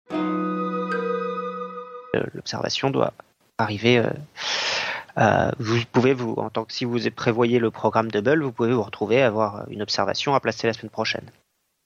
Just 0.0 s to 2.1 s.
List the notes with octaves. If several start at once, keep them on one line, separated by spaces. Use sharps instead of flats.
F#3 D#4 F4 B4 D#6
A#4 G6